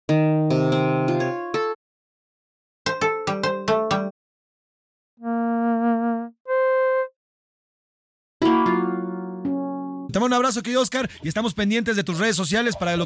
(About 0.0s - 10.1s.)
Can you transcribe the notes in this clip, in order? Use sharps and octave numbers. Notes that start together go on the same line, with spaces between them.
D#3
C3
C4
F4
C#5
A4
C5
A4
G3
C5
A3
G3
A#3
C5
A#3 E4 F#4
F#3 F4
C#4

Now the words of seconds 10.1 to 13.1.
Te mando un abrazo, querido Oscar, y estamos pendientes de tus redes sociales para lo